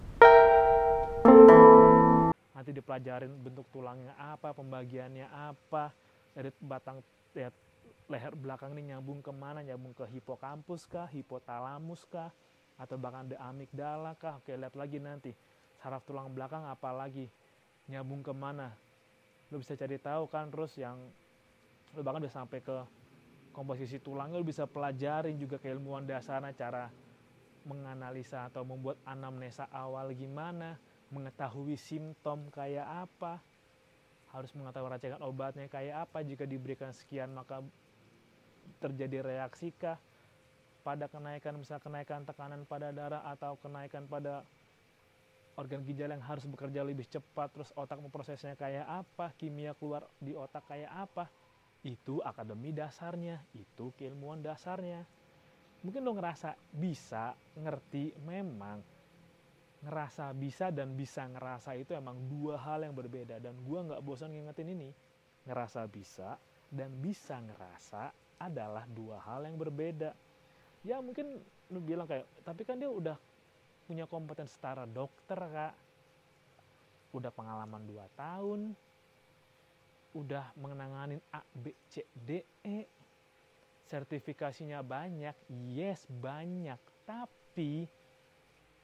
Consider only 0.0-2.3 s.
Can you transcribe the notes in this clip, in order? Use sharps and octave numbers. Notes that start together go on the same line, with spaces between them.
A#4 E5 G5
A#3 C4 A4
E3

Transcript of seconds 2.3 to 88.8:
nanti dipelajarin bentuk tulangnya apa, pembagiannya apa, dari batang ya, leher belakang ini nyambung ke mana, nyambung ke hipokampus kah, hipotalamus kah, atau bahkan ada amigdala kah, oke lihat lagi nanti, saraf tulang belakang apalagi, nyambung ke mana, lu bisa cari tahu kan, terus yang lu bahkan bisa sampai ke komposisi tulangnya, lu bisa pelajarin juga keilmuan dasarnya, cara menganalisa atau membuat anamnesa awal gimana, mengetahui simptom kayak apa, harus mengetahui racikan obatnya kayak apa, jika diberikan sekian maka terjadi reaksi kah pada kenaikan misal kenaikan tekanan pada darah atau kenaikan pada organ ginjal yang harus bekerja lebih cepat terus otak memprosesnya kayak apa kimia keluar di otak kayak apa itu akademi dasarnya itu keilmuan dasarnya mungkin lo ngerasa bisa ngerti memang ngerasa bisa dan bisa ngerasa itu emang dua hal yang berbeda dan gua nggak bosan ngingetin ini ngerasa bisa dan bisa ngerasa adalah dua hal yang berbeda. Ya mungkin lu bilang kayak, tapi kan dia udah punya kompeten setara dokter kak. Udah pengalaman dua tahun, udah mengenanganin A, B, C, D, E. Sertifikasinya banyak, yes banyak, tapi